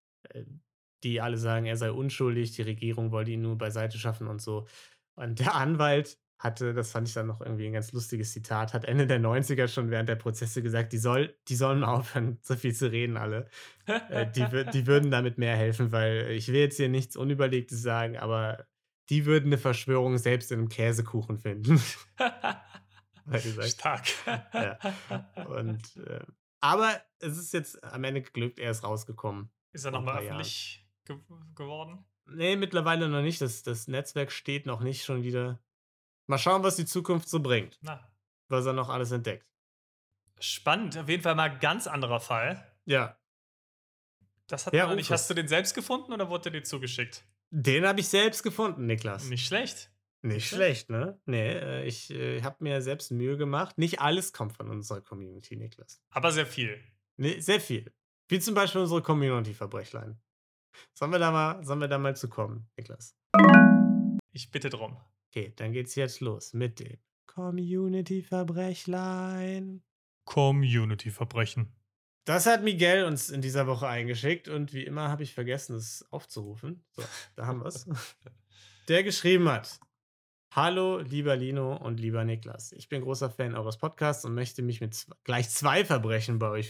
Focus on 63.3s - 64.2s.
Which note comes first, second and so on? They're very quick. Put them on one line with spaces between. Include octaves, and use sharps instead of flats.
G3 D#4 F3 B3 G#3